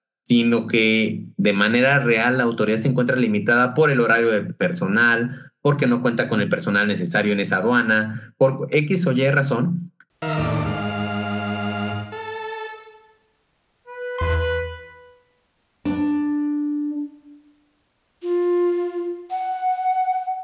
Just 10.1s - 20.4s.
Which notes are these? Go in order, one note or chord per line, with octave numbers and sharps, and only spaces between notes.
D#3 A#4 E5 F5
D#2 A2 D4
G#2 F5
A4
B4
E2 B4 C6
D4
F4
F#5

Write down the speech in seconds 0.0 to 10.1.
sino que de manera real la autoridad se encuentra limitada por el horario del personal, porque no cuenta con el personal necesario en esa aduana, por X o Y razón,